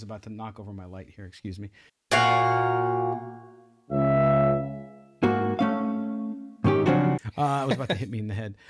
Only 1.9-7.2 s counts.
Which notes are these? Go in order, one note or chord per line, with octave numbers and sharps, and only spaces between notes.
A#2 F#4 F5
C#2 C#3 E5
G#2 A#3 F#4
A3 C#4 F5
G#2 D#3 C#4 G4
C#3 F3 F#3 C4 D4 F#4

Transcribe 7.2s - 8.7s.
Uh, it was about to hit me in the head.